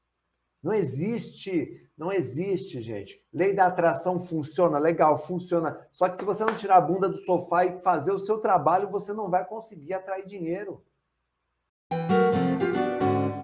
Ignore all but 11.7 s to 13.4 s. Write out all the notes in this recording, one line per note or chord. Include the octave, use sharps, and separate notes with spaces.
E3 G5
F#3 A3 A#4
C3 F3 A3 C4
F4 G4 F5
B3 D4 F#4 D5
G#2 D3 C#4 F#4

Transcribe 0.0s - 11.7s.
Não existe, não existe, gente. Lei da atração funciona, legal, funciona. Só que se você não tirar a bunda do sofá e fazer o seu trabalho, você não vai conseguir atrair dinheiro.